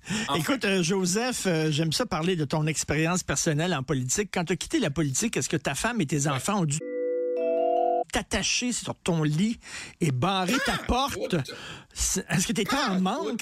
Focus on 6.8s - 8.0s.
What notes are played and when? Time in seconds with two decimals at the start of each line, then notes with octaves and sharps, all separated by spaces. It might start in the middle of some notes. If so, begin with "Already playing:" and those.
Already playing: B3 D4 F4 B4
7.37 B3 D4 F4 E5
7.57 F5
7.77 F#5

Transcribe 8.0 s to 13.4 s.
t'attacher sur ton lit et barrer ta ah, porte? Est-ce que tu étais en ah, manque?